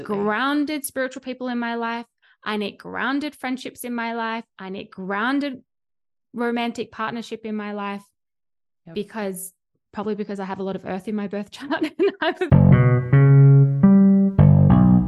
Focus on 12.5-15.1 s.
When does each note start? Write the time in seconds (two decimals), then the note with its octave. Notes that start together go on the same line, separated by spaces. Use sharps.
12.51 F#1
12.72 B2
13.13 C#3
13.83 G3
14.38 G1
14.69 B1